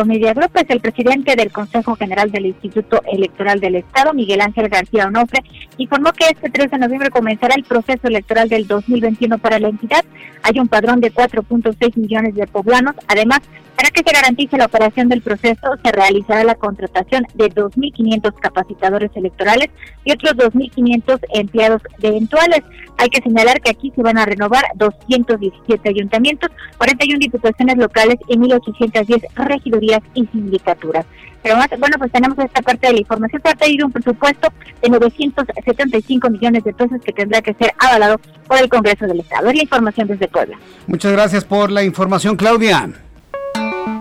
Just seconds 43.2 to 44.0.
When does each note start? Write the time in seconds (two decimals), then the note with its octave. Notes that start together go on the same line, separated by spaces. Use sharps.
43.34 C#5
43.55 A3 D4
43.72 F#4
43.86 A3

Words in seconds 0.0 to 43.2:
Media Group. Es el presidente del Consejo General del Instituto Electoral del Estado, Miguel Ángel García Onofre, informó que este 3 de noviembre comenzará el proceso electoral del 2021 para la entidad. Hay un padrón de 4.6 millones de poblanos. Además, para que se garantice la operación del proceso, se realizará la contratación de 2.500 capacitadores electorales y otros 2.500 empleados eventuales. Hay que señalar que aquí se van a renovar 217 ayuntamientos, 41 diputaciones locales y 1.810 regidurías y sindicaturas. Pero más, bueno, pues tenemos esta parte de la información. Se ha pedido un presupuesto de 975 millones de pesos que tendrá que ser avalado por el Congreso del Estado. Es la información desde Puebla. Muchas gracias por la información, Claudia.